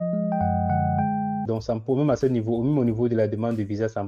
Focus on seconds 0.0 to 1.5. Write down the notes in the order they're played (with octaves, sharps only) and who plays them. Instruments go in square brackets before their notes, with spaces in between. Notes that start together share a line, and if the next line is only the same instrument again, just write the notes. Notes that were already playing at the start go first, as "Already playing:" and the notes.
Already playing: [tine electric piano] F3 D#5
G#3
G5
F#2 F#5
D3 F#5
G#3 G5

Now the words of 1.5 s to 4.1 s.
Donc, ça même à niveau, même au niveau de la demande de visa, ça ne